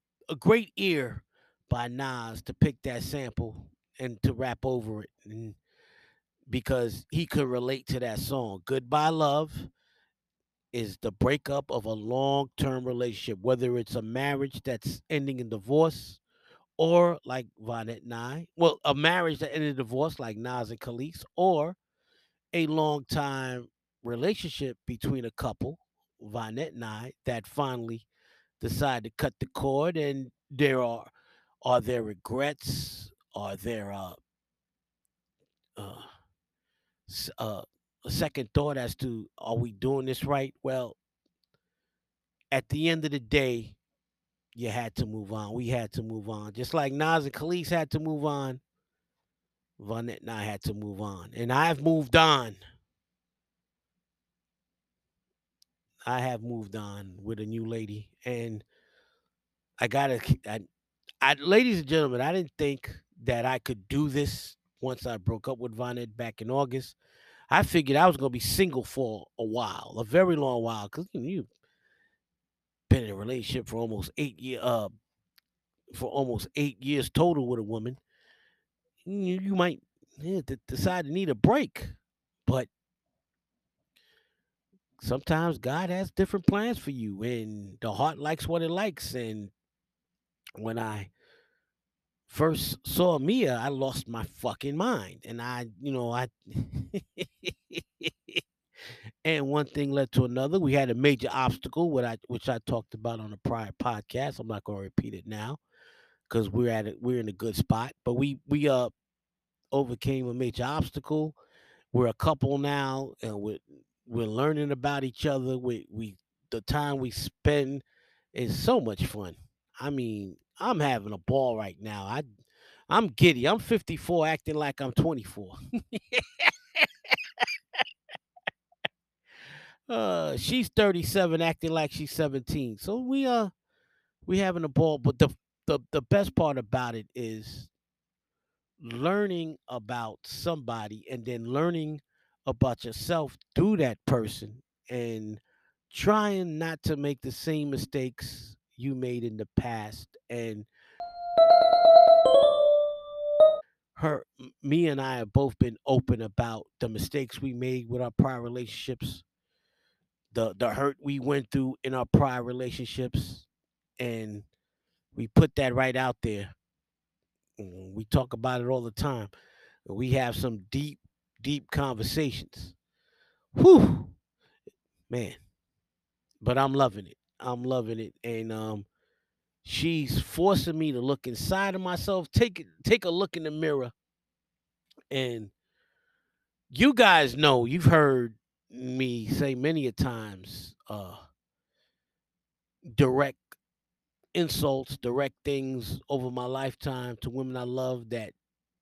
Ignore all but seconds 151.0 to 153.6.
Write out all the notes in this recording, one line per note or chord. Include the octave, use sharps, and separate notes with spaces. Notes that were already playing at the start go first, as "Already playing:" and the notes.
Already playing: F5
E5
F5
E5
F5
E5
F5
E5
C5
C#5
D5
D#5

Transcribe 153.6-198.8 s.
her me and I have both been open about the mistakes we made with our prior relationships the the hurt we went through in our prior relationships and we put that right out there Mm, we talk about it all the time we have some deep deep conversations Whew. man. But I'm loving it. I'm loving it, and um, she's forcing me to look inside of myself. Take take a look in the mirror, and you guys know you've heard me say many a times, uh, direct insults, direct things over my lifetime to women I love that